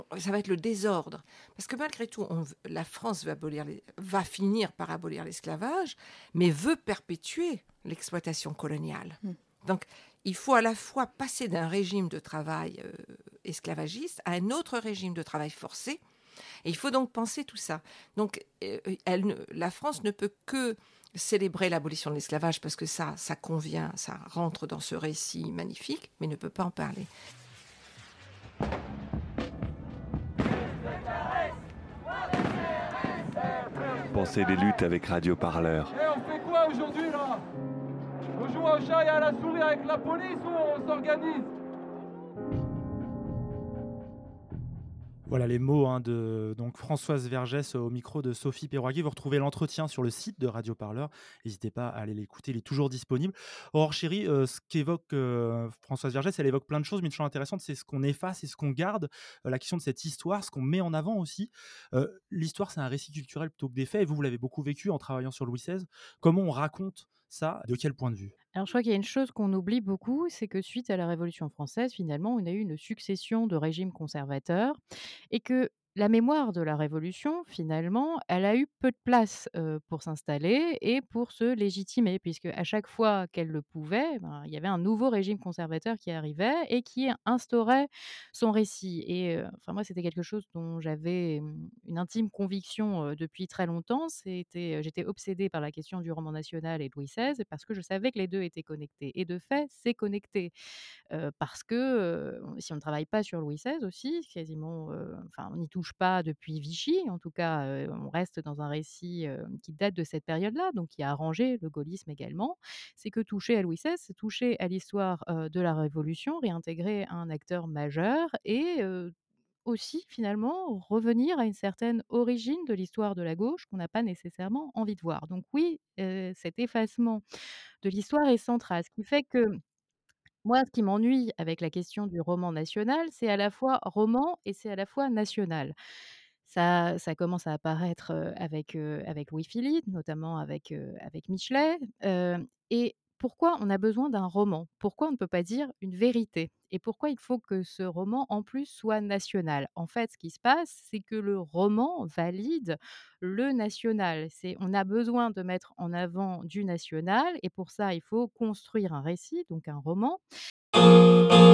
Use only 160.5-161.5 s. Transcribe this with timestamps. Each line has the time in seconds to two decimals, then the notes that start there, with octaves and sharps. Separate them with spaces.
160.74 F3 A#3 F4 G#4
161.30 F3 A#3 F4 G#4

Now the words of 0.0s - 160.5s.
ça va être le désordre. Parce que malgré tout, on, la France va, abolir va finir par abolir l'esclavage, mais veut perpétuer l'exploitation coloniale. Hmm. Donc, il faut à la fois passer d'un régime de travail euh, esclavagiste à un autre régime de travail forcé. Et il faut donc penser tout ça. Donc, euh, elle, la France ne peut que célébrer l'abolition de l'esclavage parce que ça, ça convient, ça rentre dans ce récit magnifique, mais ne peut pas en parler. Pensez les luttes avec Radio Parleur. Et on fait quoi aujourd'hui là? On joue au chat et à la souris avec la police ou on s'organise? Voilà les mots hein, de donc Françoise Vergès au micro de Sophie Perroguet. Vous retrouvez l'entretien sur le site de Radio Parleur. N'hésitez pas à aller l'écouter, il est toujours disponible. Or, chérie, euh, ce qu'évoque euh, Françoise Vergès, elle évoque plein de choses, mais une chose intéressante, c'est ce qu'on efface et ce qu'on garde. Euh, la question de cette histoire, ce qu'on met en avant aussi. L'histoire, c'est un récit culturel plutôt que des faits. Et vous, vous l'avez beaucoup vécu en travaillant sur Louis XVI. Comment on raconte ça De quel point de vue? Alors je crois qu'il y a une chose qu'on oublie beaucoup, c'est que suite à la Révolution française, finalement, on a eu une succession de régimes conservateurs et que la mémoire de la Révolution, finalement, elle a eu peu de place pour s'installer et pour se légitimer, puisque à chaque fois qu'elle le pouvait, ben, il y avait un nouveau régime conservateur qui arrivait et qui instaurait son récit. Et enfin moi, c'était quelque chose dont j'avais mmh, une intime conviction depuis très longtemps. C'était, j'étais obsédée par la question du roman national et Louis XVI parce que je savais que les deux étaient connectés. Et de fait, c'est connecté parce que si on ne travaille pas sur Louis XVI aussi, quasiment, enfin, on y touche pas depuis Vichy. En tout cas, on reste dans un récit qui date de cette période-là, donc qui a arrangé le gaullisme également. C'est que toucher à Louis XVI, c'est toucher à l'histoire de la Révolution, réintégrer un acteur majeur et aussi finalement revenir à une certaine origine de l'histoire de la gauche qu'on n'a pas nécessairement envie de voir. Donc oui, cet effacement de l'histoire est central, ce qui fait que moi, ce qui m'ennuie avec la question du roman national, c'est à la fois roman et c'est à la fois national. Ça, ça commence à apparaître avec, avec Louis-Philippe, notamment avec, avec Michelet. et pourquoi on a besoin d'un roman? Pourquoi on ne peut pas dire une vérité? Et pourquoi il faut que ce roman, en plus, soit national? En fait, ce qui se passe, c'est que le roman valide le national. C'est, on a besoin de mettre en avant du national, et pour ça, il faut construire un récit, donc un roman.